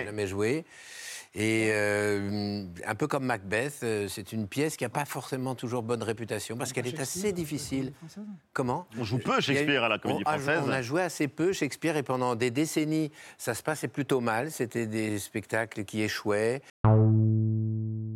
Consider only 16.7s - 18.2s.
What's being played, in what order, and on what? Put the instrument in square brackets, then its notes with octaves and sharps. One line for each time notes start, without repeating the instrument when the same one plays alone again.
[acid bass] A2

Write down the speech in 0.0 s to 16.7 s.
jamais jouée. Et euh, un peu comme Macbeth, euh, c'est une pièce qui n'a pas forcément toujours bonne réputation parce qu'elle est assez difficile. Comment? On joue peu Shakespeare à la Comédie on a- Française. On a joué assez peu Shakespeare et pendant des décennies, ça se passait plutôt mal. C'était des spectacles qui échouaient.